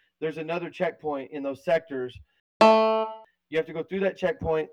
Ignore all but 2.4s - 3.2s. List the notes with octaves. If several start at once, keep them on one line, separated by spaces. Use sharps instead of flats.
A3